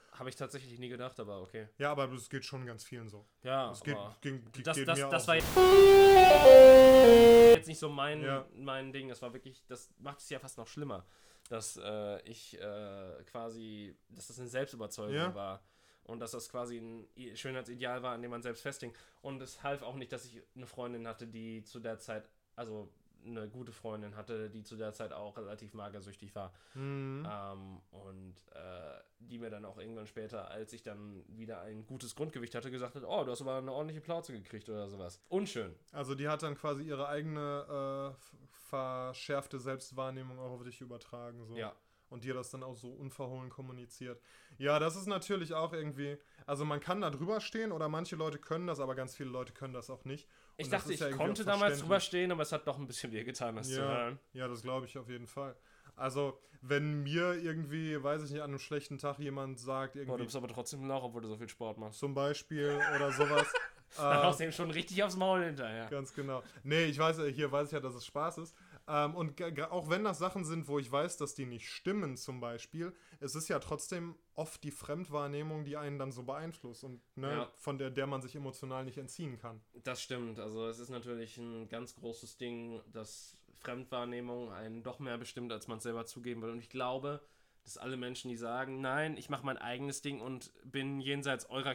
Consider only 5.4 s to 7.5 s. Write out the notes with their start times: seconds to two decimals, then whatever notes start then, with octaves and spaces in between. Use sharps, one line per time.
5.56 F#4
5.72 G4
6.16 F#4
6.30 D4
6.45 C4
6.74 C4
6.93 C4
7.04 A#3